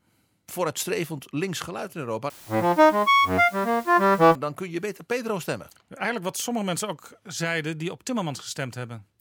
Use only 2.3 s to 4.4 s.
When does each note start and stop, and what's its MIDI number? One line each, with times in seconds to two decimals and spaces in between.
2.49 2.60 45
2.60 2.72 53
2.78 2.89 63
2.92 3.02 56
3.07 3.24 85
3.25 3.37 42
3.38 3.47 77
3.53 3.63 55
3.65 3.79 58
3.87 3.97 65
3.99 4.14 55
4.19 4.30 52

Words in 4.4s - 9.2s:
Dan kun je beter Pedro stemmen. Eigenlijk wat sommige mensen ook zeiden die op Timmermans gestemd hebben.